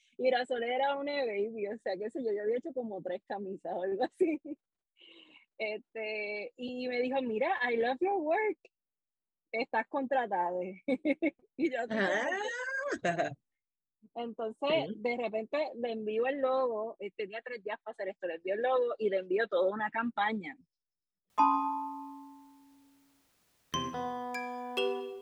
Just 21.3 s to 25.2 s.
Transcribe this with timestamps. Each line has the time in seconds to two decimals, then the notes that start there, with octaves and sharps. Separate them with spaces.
21.38 C#4 A5 B5 C6 D#6
23.74 E2 C3 C6
23.94 B3
24.34 G#6 D7
24.77 G4 B4 F7